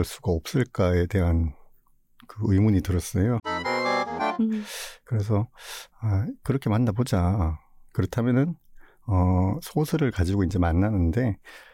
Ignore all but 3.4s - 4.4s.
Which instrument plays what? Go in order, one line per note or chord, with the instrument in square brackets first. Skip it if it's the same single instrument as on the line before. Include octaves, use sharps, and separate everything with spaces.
[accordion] F2 B5 [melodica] D#4 A4
[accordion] B2 C4 C6 [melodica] G#4 A#4 B4
[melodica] G3 G#5 D6
[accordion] E2 [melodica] A#3 G#4
[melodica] F#3 F4 [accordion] A3 D4 G5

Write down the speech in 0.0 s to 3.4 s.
수가 없을까에 대한 그 의문이 들었어요.